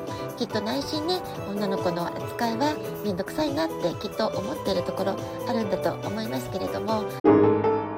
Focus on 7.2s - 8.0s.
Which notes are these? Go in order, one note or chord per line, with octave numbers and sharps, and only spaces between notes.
A1 G#2 D#3 G#4
A4
A4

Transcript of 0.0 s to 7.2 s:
きっと内心ね女の子の扱いは面倒くさいなってきっと思っているところあるんだと思いますけれども。